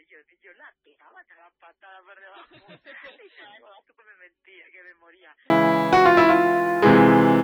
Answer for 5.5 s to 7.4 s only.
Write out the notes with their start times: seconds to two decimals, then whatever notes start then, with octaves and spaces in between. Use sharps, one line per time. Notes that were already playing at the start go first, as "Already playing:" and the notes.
Already playing: C#3 E3 G#3 E4
5.93 F#4
6.05 F4
6.17 E4
6.29 F4
6.82 C3 E3 G#3